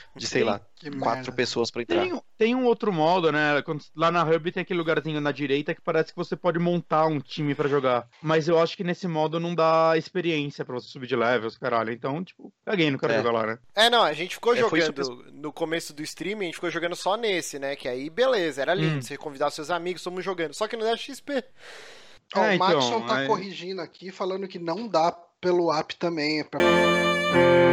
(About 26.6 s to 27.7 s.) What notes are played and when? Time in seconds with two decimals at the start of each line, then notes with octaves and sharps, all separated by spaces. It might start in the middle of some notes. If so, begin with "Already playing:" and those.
Already playing: F2 F3 A3 D5
27.28 F2 C3 F3